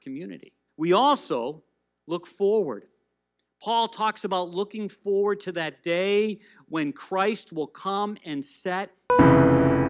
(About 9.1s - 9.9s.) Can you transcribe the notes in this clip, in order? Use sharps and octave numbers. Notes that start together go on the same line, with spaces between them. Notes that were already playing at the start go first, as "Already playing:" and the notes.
Already playing: B4
F1 F2 C#3 E3